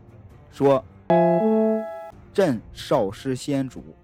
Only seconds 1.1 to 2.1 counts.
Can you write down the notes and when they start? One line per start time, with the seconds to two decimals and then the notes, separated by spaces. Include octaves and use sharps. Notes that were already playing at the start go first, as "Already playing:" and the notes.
Already playing: F3 E5 G#5
1.40 A3